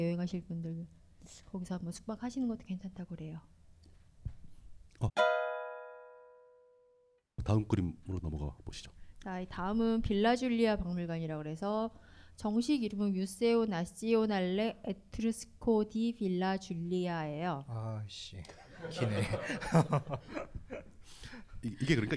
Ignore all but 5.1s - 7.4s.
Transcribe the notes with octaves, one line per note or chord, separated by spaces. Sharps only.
B4 D#5 F5 G#5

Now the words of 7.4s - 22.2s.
다음 그림으로 넘어가 보시죠. 자, 다음은 빌라 줄리아 박물관이라고 그래서 정식 이름은 뮤세오 나시오날레 에트루스코 디 빌라 줄리아예요. 아씨 기네. 이, 이게 그러니까